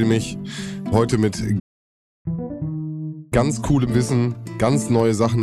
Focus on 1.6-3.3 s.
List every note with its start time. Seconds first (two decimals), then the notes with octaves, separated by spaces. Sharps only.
2.27 E3
2.39 B3
2.50 D4
2.62 D#3